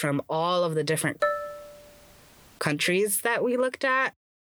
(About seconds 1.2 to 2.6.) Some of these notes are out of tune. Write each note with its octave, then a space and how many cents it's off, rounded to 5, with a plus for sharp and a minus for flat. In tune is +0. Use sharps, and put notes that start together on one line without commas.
D5 +0 E6 +0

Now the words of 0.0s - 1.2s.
from all of the different